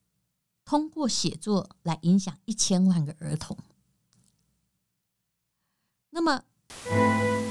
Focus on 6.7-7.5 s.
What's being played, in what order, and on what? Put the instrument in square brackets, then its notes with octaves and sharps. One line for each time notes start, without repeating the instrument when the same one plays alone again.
[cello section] G#2 E3 A3 C4 B4